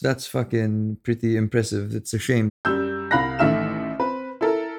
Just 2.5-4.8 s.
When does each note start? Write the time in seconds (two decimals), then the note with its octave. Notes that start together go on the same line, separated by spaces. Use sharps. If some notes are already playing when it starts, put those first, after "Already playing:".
2.65 F#2 G3 E6 G6
3.11 C2 F5 B5 F#6 A#6
3.39 A1 D#3 A3 E5 F6 E7
3.99 C4 B4
4.41 E4 A4 A#4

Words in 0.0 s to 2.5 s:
that's fucking pretty impressive. It's a shame